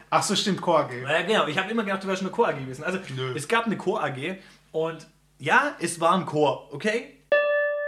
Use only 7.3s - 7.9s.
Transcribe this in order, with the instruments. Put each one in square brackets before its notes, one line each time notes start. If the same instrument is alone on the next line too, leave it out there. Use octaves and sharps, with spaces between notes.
[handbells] D5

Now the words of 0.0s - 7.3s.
Ach so, stimmt, Chor AG. Ja, genau. Ich habe immer gedacht, du wärst eine Chor AG gewesen. Also, Nö. es gab eine Chor AG und ja, es war ein Chor, okay?